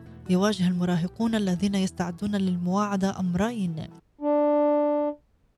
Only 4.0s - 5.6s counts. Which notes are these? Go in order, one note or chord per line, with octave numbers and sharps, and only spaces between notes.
D4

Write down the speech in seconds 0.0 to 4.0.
يواجه المراهقون الذين يستعدون للمواعدة أمرين.